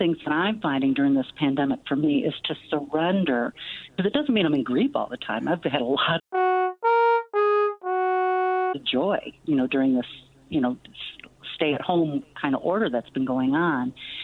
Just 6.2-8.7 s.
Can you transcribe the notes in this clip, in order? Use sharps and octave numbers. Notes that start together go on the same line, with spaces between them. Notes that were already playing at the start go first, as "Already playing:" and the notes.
F#4
A#4
G#4
F#4